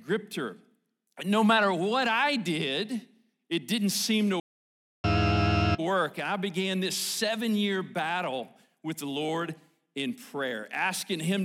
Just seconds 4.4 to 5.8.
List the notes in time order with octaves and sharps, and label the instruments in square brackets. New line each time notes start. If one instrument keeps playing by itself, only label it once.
[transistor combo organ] E2 G#2 D#4 F5 E6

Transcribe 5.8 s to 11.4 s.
work. I began this seven year battle with the Lord in prayer, asking Him